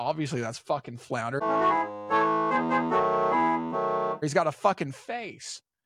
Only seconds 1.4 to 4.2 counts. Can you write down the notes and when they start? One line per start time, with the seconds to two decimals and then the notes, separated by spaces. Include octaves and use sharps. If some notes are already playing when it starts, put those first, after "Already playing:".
Already playing: E3 A3
1.49 C#4
1.60 F#4
1.69 G#2 E4 G#4
2.09 E3 A3 A4 C#5
2.50 E2 G#4 C5
2.70 G#4 C5
2.90 D#3 F#3 A3 F#4 A4
3.31 E2 E4 G#4
3.72 D#3 F#3 A3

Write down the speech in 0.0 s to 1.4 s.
Obviously, that's fucking Flounder.